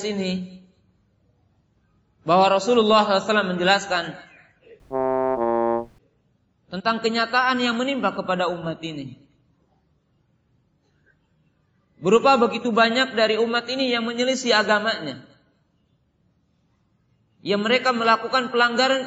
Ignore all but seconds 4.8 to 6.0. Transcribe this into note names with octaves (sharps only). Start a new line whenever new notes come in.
C3
A#2